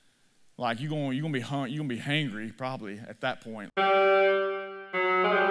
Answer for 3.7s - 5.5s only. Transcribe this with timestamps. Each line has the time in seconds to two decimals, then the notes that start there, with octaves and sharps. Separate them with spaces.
3.77 G3
4.93 F#3
5.24 G#3
5.32 G3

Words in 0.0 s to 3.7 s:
Like you're going, you're to be hung, you're to be hangry probably at that point.